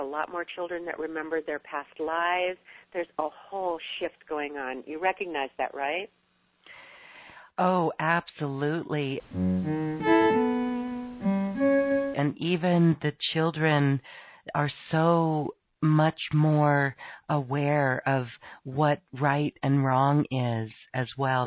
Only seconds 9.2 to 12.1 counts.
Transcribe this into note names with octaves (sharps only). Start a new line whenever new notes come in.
F#2
D#3
E4 A4
B3
G3
C#4 C#5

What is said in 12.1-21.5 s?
And even the children are so much more aware of what right and wrong is as well.